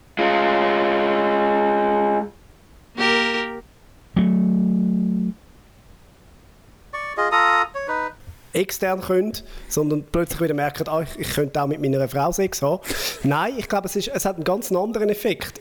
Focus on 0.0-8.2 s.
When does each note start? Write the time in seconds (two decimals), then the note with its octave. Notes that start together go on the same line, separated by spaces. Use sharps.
0.19 G#3 F4
2.96 A#3 G4 A#4
4.16 F#3 A3
6.93 D5 C#6
7.17 F4 G#4 D#5
7.32 F4 A4 A#5 D#6
7.75 C#5
7.88 D#4 B4